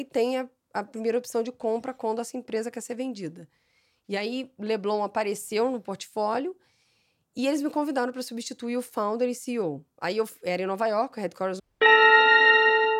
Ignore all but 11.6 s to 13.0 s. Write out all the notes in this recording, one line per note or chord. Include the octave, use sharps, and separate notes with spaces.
A4 A5 F6 A#6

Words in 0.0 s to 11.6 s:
e tem a, a primeira opção de compra quando essa empresa quer ser vendida. E aí, Leblon apareceu no portfólio E eles me convidaram para substituir o founder e CEO. Aí eu era em Nova York, headquarters